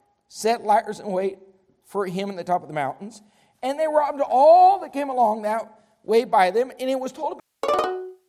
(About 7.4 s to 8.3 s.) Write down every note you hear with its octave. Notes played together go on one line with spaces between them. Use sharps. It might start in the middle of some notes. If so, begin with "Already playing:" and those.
C#5
D5
F#4
D#5
F#4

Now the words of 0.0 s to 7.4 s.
set liers in wait for him in the top of the mountains. and they robbed all that came along that way by them, and it was told